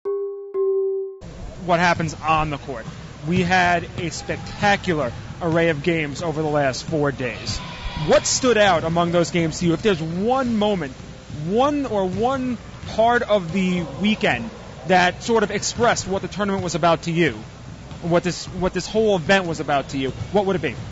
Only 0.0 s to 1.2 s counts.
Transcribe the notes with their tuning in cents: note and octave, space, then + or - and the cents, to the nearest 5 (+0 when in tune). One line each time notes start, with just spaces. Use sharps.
G4 +30
G4 -20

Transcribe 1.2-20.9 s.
what happens on the court. We had a spectacular array of games over the last four days. What stood out among those games to you? If there's one moment, one or one part of the weekend that sort of expressed what the tournament was about to you, what this what this whole event was about to you, what would it be?